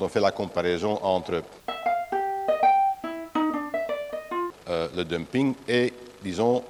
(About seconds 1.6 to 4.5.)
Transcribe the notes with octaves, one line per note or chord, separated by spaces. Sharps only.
E5
F5
G4
D#5
G5
E4
D#4
D4
E5
D5
D#5
F4